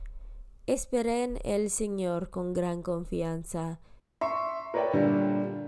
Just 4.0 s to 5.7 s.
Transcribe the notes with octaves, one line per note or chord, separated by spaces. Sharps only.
E5 C6 C#6
A#4 B4 C#5 D5 E5 G5
A#2 D3 G3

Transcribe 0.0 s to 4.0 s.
Esperé en el Señor con gran confianza.